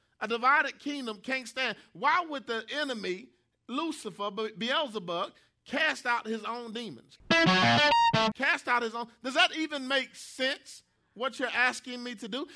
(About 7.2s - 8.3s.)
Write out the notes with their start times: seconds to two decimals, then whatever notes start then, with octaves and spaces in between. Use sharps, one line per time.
7.31 E4
7.46 F#3 C#5
7.62 A#2
7.77 D4
7.92 A#5
8.14 A3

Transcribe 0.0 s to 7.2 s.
A divided kingdom can't stand. Why would the enemy, Lucifer, Beelzebub, cast out his own demons?